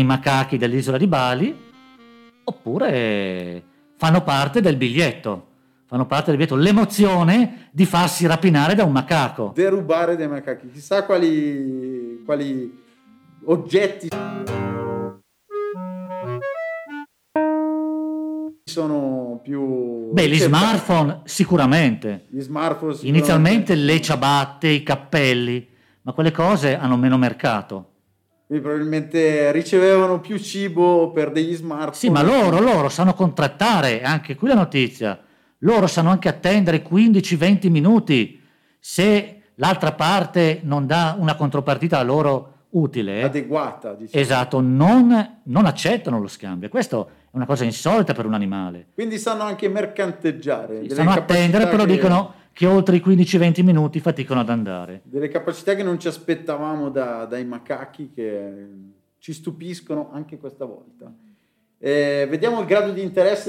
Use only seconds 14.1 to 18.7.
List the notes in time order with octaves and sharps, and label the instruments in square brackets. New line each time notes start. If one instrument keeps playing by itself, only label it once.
[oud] C3 F3 G#3
G2 A#2
[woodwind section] G#4
F#3
F#3
B2
C#5
E5
D4
[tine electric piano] D#4